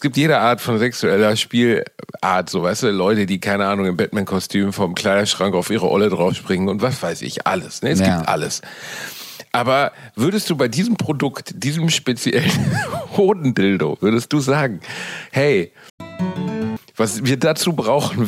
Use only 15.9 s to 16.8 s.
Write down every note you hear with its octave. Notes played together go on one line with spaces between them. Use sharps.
E4
F#3
D3
A3
A2